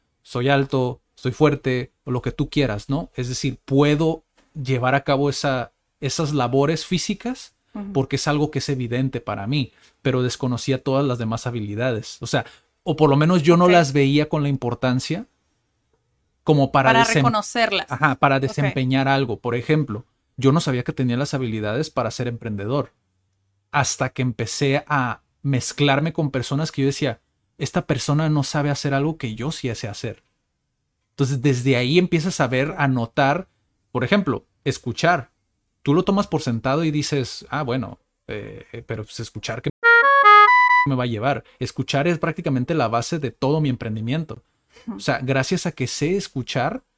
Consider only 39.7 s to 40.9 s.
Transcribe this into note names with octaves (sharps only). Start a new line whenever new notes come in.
A#4
C#5
G#4
B5
B5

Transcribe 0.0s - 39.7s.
soy alto, soy fuerte, o lo que tú quieras, ¿no? Es decir, puedo llevar a cabo esa, esas labores físicas porque es algo que es evidente para mí, pero desconocía todas las demás habilidades. O sea, o por lo menos yo no las veía con la importancia como para, Para reconocerlas. Ajá, para desempeñar algo. Por ejemplo, yo no sabía que tenía las habilidades para ser emprendedor. Hasta que empecé a mezclarme con personas que yo decía, esta persona no sabe hacer algo que yo sí sé hacer. Entonces, desde ahí empiezas a ver, a notar, por ejemplo, escuchar. Tú lo tomas por sentado y dices, ah, bueno, eh, eh, pero pues escuchar qué